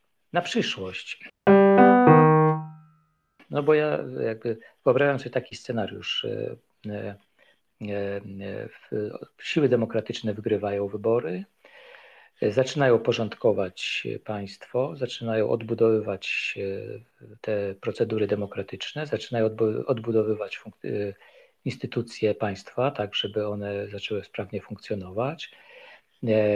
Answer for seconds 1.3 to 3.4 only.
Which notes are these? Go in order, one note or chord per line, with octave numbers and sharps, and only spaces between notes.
G3
B3
D#3